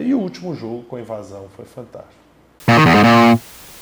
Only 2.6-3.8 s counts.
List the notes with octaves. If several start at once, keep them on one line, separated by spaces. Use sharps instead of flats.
A#2
D#3
E2
G#2
A#2